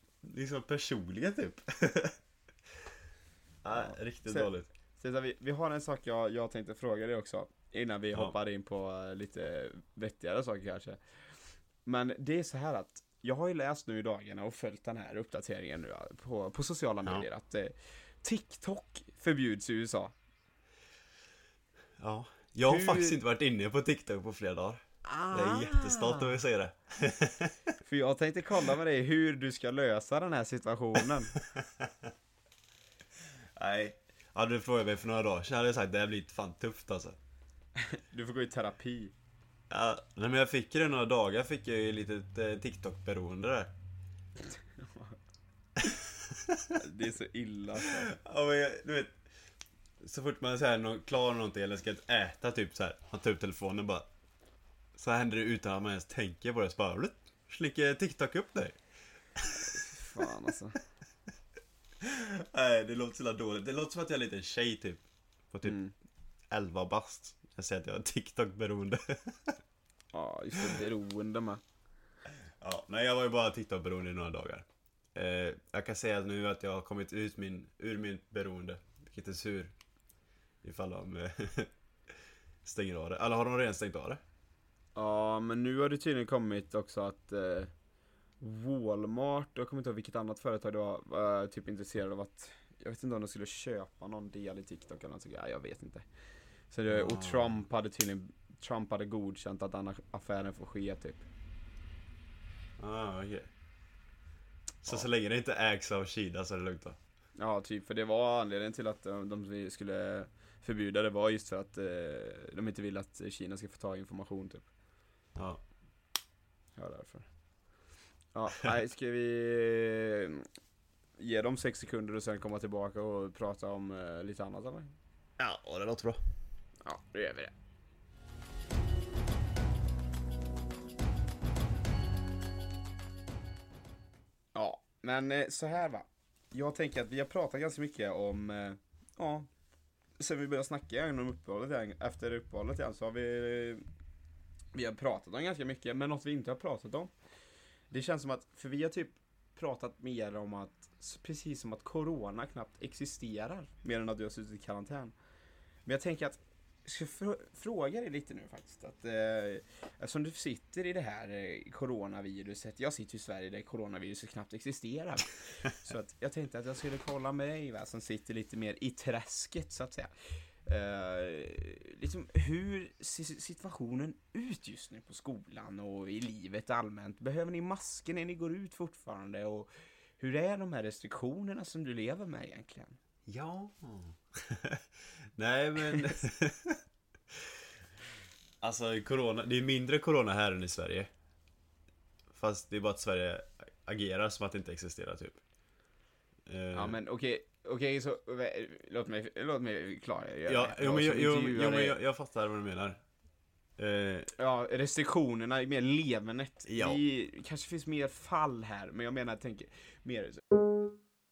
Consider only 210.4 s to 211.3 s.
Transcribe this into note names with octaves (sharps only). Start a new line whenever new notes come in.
G#3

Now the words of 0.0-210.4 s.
Liksom personligen typ. Nej, riktigt Sen- dåligt. Cesar, vi, vi har en sak jag, jag tänkte fråga dig också Innan vi Ja. hoppar in på eh, lite vettigare saker kanske Men det är så här att Jag har ju läst nu i dagarna och följt den här uppdateringen nu ja, på, på sociala Ja. medier att eh, TikTok förbjuds i USA Ja. Jag har Hur- faktiskt inte varit inne på TikTok på flera dagar. Jag Ah. är jättestolt över att säga det. För jag tänkte kolla med dig hur du ska lösa den här situationen Nej. Hade du frågat mig för några dagar sedan hade jag sagt det här blir fan tufft alltså. Du får gå i terapi Ja, nej, men jag fick ju det några dagar fick jag ju lite eh, TikTok-beroende där. Det är så illa så. Ja men jag, du vet, Så fort man är klarar någonting eller ska äta typ så här, man tar upp telefonen bara. Så händer det utan att man ens tänker på det, så bara slicker TikTok upp dig. Fan alltså. Nej, det låter så dåligt. Det låter som att jag är en liten tjej typ. På typ Mm. 11 bast. Jag säger att jag är TikTok-beroende. Ja, just det, beroende med. ja, nej jag var ju bara TikTok-beroende i några dagar. Eh, jag kan säga nu att jag har kommit ut min, ur min beroende. Vilket är sur. Ifall de eh, stänger av det. Eller har de redan stängt av det? Ja, men nu har det tydligen kommit också att eh, Walmart, jag kommer inte ihåg vilket annat företag det var, var typ intresserade av att Jag vet inte om de skulle köpa någon del i TikTok eller något sånt, ja, jag vet inte så det, Och Ah. Trump hade tydligen Trump hade godkänt att den affären får ske typ Ah, okej. Så Ja. så länge det inte ägs av Kina så är det lugnt då? Ja, typ, för det var anledningen till att eh, de skulle förbjuda det var just för att eh, de inte vill att Kina ska få ta information typ Ja. Ja, därför. Ja, nej, ska vi eh, ge dem sex sekunder och sen komma tillbaka och prata om eh, lite annat eller? Ja, det låter bra. Ja, då gör vi det. Ja, men eh, så här va. Jag tänker att vi har pratat ganska mycket om, ja, sen vi började snacka igen om uppehållet igen, efter uppehållet igen så har vi, vi har pratat om ganska mycket, men något vi inte har pratat om. Det känns som att, för vi har typ pratat mer om att, precis som att Corona knappt existerar, mer än att du har suttit i karantän. Men jag tänker att jag ska fr- fråga dig lite nu faktiskt. Att, eh, eftersom du sitter i det här eh, coronaviruset. Jag sitter i Sverige där coronaviruset knappt existerar. Så att jag tänkte att jag skulle kolla med dig va, som sitter lite mer i träsket så att säga. Eh, liksom, hur ser situationen ut just nu på skolan och i livet allmänt? Behöver ni masker när ni går ut fortfarande? Och hur är de här restriktionerna som du lever med egentligen? Ja. Nej men... alltså corona, det är mindre corona här än i Sverige. Fast det är bara att Sverige agerar som att det inte existerar typ. Eh, Ja men okej, okej så vä- låt mig, låt mig klargöra Ja, det. jo, men, Jag jag, jo, men jag, jag fattar vad du menar. Eh, Ja, restriktionerna, mer levernet. Ja. Det kanske finns mer fall här, men jag menar, tänker mer så